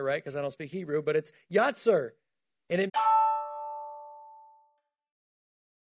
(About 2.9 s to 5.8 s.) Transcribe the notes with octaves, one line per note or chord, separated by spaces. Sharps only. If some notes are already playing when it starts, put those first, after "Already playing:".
D5 A5 C#6 E6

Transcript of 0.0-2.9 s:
right because I don't speak Hebrew, but it's yatzer. And it